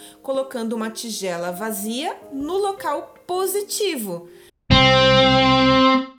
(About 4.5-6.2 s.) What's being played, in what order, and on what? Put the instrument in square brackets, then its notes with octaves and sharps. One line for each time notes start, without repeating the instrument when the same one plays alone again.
[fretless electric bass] C2 [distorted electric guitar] C4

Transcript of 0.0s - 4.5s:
colocando uma tigela vazia no local positivo,